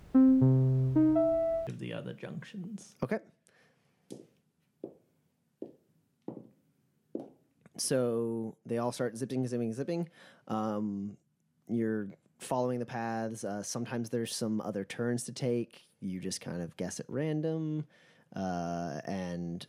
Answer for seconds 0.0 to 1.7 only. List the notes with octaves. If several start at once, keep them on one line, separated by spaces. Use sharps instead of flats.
C4
C3
D#4
E5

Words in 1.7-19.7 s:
of the other junctions. Okay. So they all start zipping, zipping, zipping. Um, you're following the paths. Uh, sometimes there's some other turns to take. You just kind of guess at random. Uh, and,